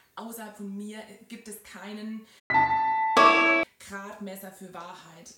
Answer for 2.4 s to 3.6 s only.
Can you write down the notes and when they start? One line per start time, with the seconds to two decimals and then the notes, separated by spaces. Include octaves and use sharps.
2.50 A5 B6
3.17 E4 C#5 D6